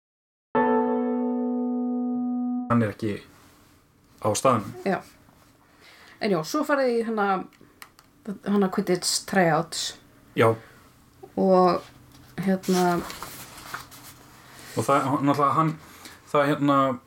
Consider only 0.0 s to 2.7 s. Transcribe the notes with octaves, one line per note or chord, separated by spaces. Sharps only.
B3 A4 B4 C#5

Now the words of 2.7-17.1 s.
hann er ekki á staðnum já en já, svo farið í hana hana Quidditch tryouts. Já, og hérna og það náttúrulega hann það hérna